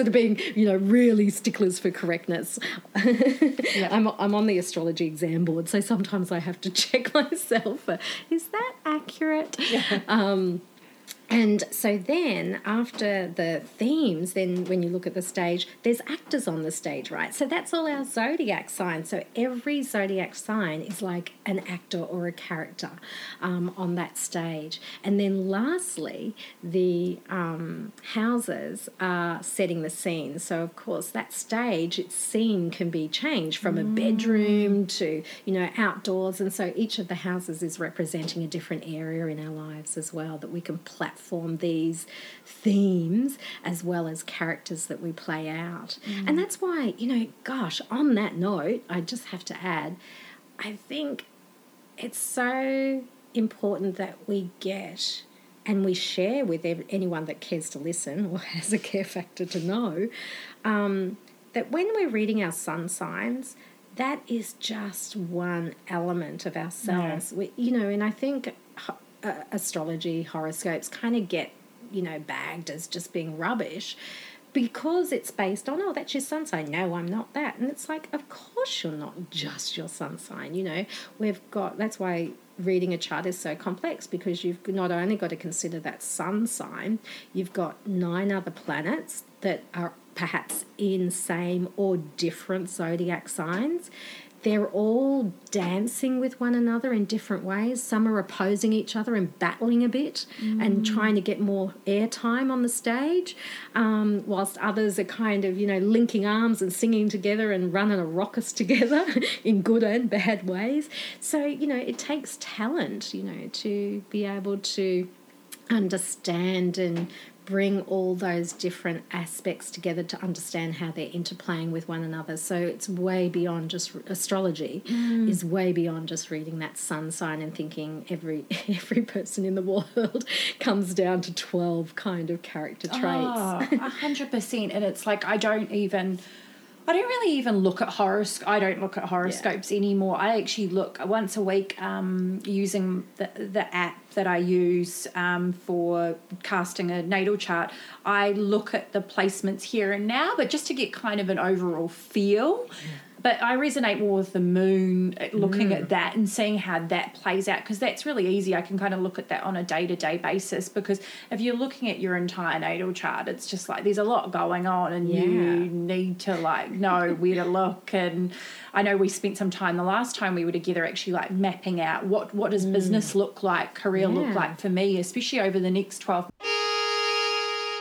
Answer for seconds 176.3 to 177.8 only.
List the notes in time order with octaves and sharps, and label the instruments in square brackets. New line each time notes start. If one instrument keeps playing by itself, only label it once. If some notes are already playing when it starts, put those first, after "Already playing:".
[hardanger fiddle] G#4 A#4